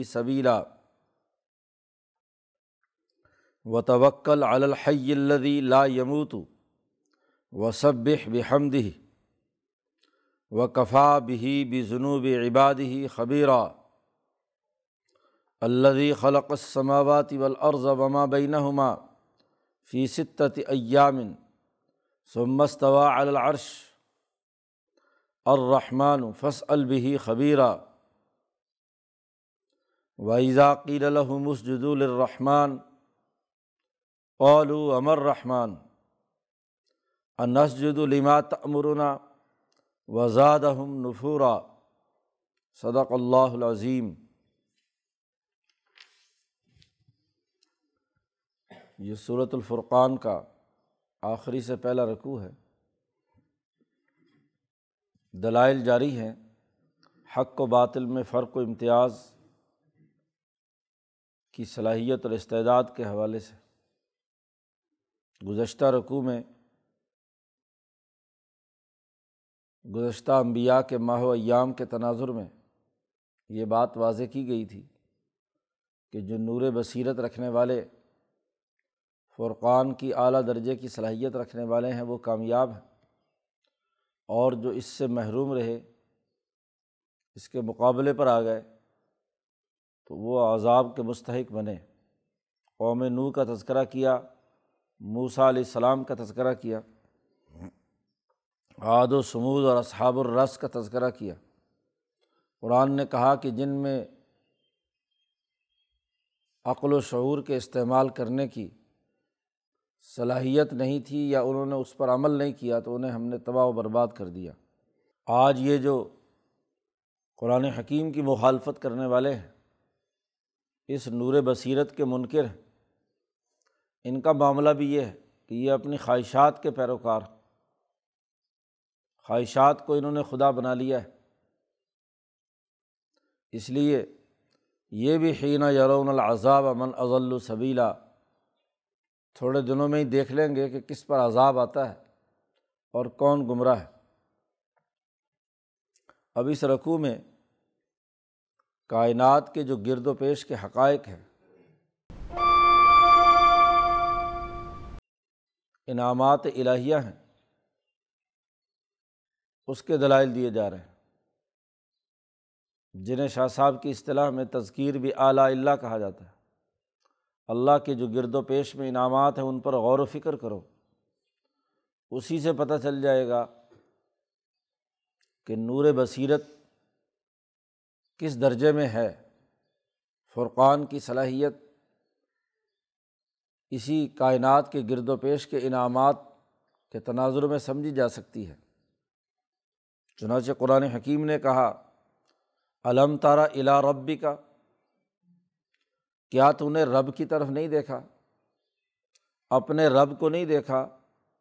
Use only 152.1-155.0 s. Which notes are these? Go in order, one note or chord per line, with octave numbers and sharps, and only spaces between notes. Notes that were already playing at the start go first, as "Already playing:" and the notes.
F4 D6